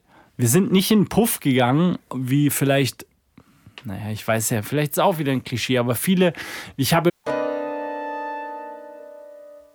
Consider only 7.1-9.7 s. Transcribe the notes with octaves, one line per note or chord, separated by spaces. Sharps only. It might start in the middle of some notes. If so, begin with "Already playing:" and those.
A#3 C4 D4 D#4 B4 D#5 A5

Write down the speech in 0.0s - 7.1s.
wir sind nicht in Puff gegangen, wie vielleicht, naja, ich weiß ja, vielleicht ist auch wieder ein Klischee, aber viele, ich habe